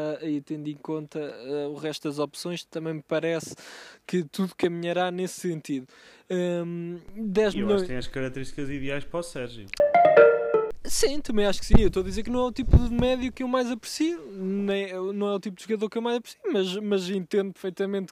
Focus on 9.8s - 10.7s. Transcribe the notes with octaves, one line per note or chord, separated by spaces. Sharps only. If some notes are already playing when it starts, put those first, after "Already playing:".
Already playing: D5
F5
D#5
A#4 D5
A4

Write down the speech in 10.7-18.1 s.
Sim, também acho que sim. Eu estou a dizer que não é o tipo de médio que eu mais aprecio, nem, não é o tipo de jogador que eu mais aprecio, mas, mas entendo perfeitamente